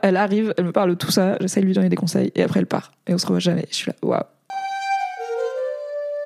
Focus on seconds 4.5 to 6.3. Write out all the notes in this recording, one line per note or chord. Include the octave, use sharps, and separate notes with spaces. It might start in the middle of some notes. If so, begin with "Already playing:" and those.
Already playing: G5
F#5
A#4
C5
D5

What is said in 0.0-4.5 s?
Elle arrive, elle me parle de tout ça. J'essaie de lui donner des conseils. Et après, elle part. Et on se revoit jamais. Je suis là, waouh,